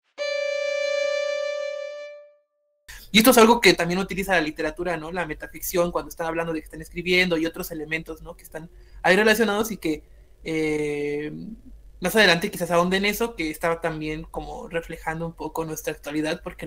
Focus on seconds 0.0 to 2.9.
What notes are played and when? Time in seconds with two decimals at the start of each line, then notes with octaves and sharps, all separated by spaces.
0.19 C#5 D5